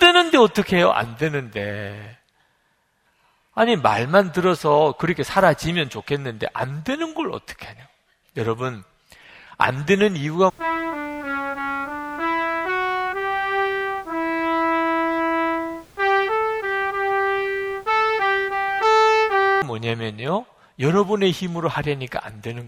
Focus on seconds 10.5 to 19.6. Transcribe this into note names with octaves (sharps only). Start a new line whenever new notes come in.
E4
D4
C#4
C#4
D4
E4
F#4
G4
E4
G4
A4
G4
G4
A4
G4
G4
A4
G4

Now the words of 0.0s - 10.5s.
되는데 어떻게 해요? 안 되는데. 아니, 말만 들어서 그렇게 사라지면 좋겠는데 안 되는 걸 어떻게 하냐? 여러분, 안 되는 이유가